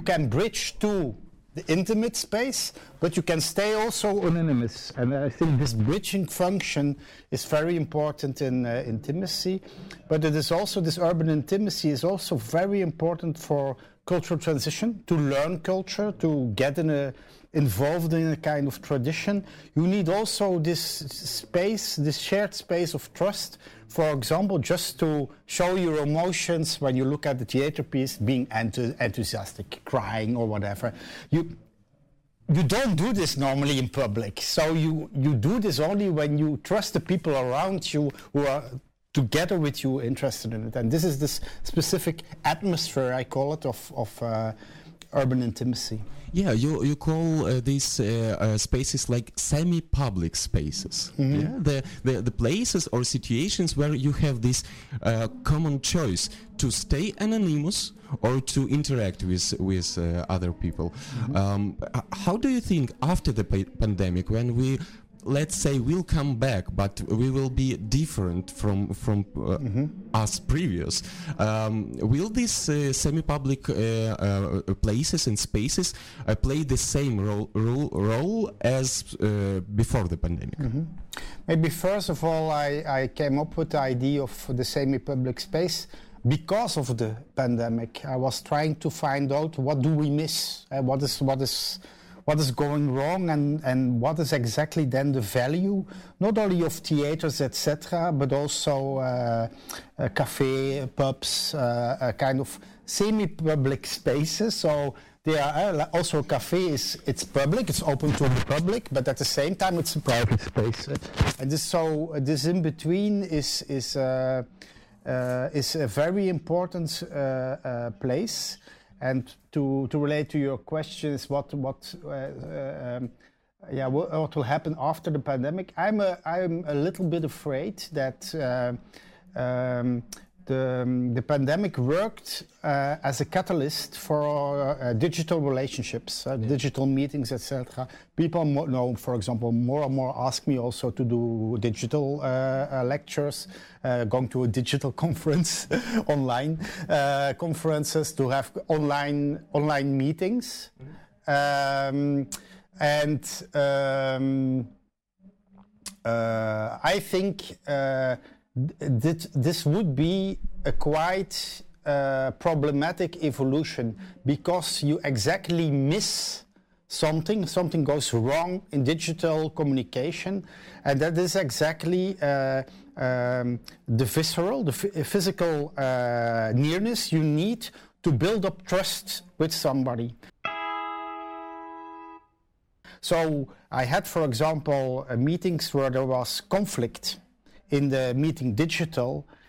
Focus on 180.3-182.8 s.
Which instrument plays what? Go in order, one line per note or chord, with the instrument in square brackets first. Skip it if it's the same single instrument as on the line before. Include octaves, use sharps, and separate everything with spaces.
[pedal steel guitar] E4 G#4 E5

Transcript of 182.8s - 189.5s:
So I had, for example, uh, meetings where there was conflict in the meeting digital,